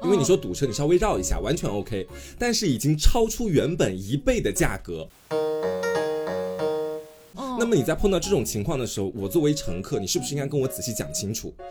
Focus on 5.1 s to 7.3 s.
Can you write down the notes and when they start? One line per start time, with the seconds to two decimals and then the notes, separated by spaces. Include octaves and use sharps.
5.31 D#3
5.63 F#2
5.83 A#4
5.95 D#3 G#4
6.27 F#2
6.59 D#3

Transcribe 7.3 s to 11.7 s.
哦那么你在碰到这种情况的时候，我作为乘客，你是不是应该跟我仔细讲清楚？